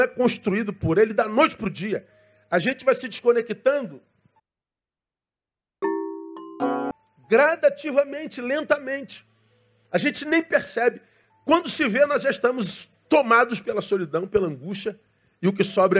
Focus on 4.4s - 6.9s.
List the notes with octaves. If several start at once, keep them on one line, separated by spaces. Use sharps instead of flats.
E4 G4
C6
C#3 B3 F#4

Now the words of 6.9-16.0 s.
gradativamente, lentamente. A gente nem percebe. Quando se vê, nós já estamos tomados pela solidão, pela angústia, e o que sobra